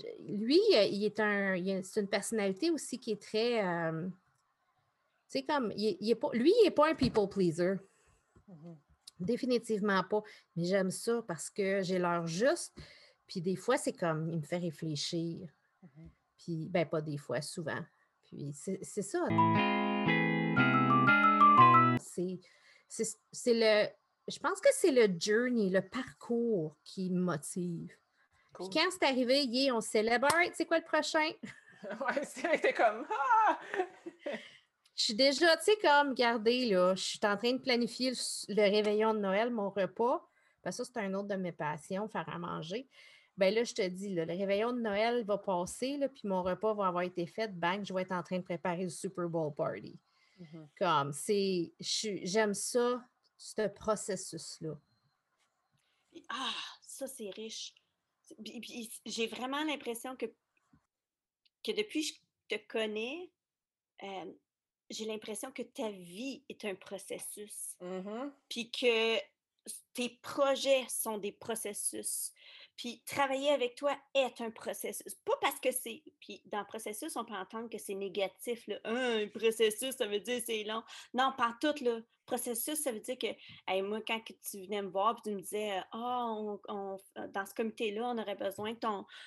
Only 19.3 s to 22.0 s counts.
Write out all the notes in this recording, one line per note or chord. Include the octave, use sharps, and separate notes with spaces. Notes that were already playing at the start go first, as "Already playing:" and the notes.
Already playing: A2 E3 E4 G#4
B5
G#3 C4 F4
E3 A3 C4 G#4 B4
C3 G#3 B3 E4 G#4 F6
E6
D6
G#3 D4 G#4 F6
E6
D6
B2 B3 E4 B4 C6
E6